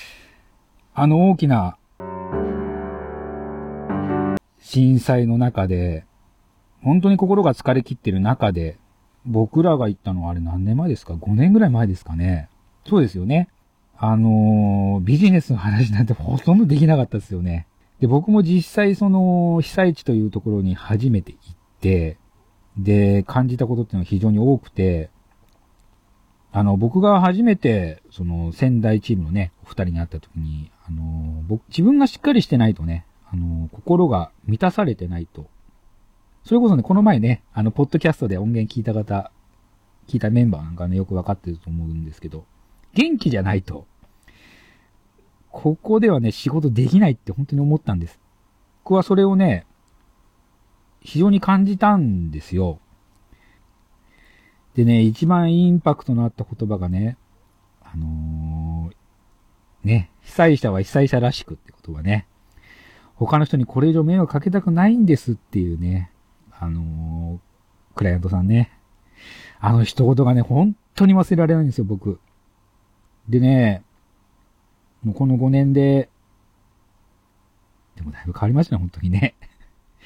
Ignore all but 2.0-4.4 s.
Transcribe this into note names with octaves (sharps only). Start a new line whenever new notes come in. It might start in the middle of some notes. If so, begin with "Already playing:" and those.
Already playing: F#2 G3
D2 D3 G3
G2 D3 G3
D4 F#4